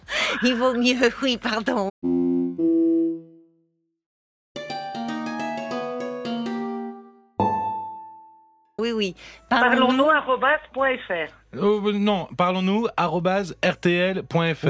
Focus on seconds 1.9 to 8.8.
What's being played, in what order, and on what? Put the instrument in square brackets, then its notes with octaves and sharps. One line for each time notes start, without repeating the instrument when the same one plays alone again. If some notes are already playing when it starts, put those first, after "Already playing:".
[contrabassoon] F2
E3
[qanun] D5
G5
A#3
D#4
G#5
E5
C#5
B3
C#5
A#3
G4
[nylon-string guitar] A5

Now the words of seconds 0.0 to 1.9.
Il vaut mieux. Oui, pardon.